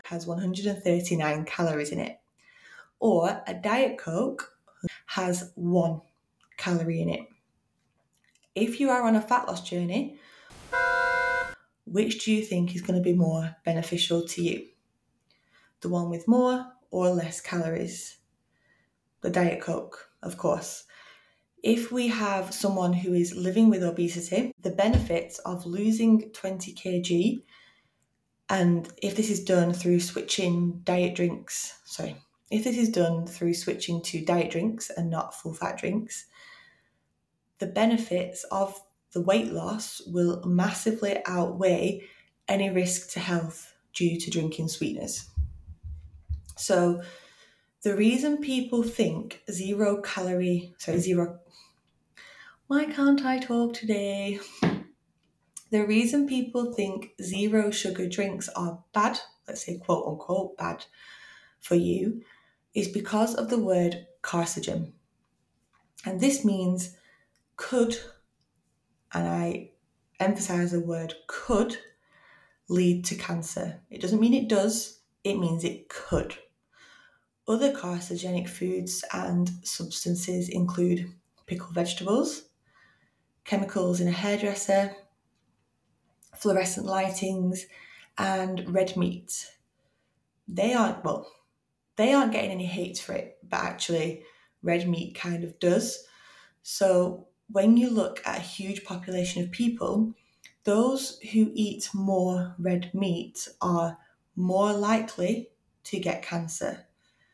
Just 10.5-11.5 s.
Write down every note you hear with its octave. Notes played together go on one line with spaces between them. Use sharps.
B4 C5 F5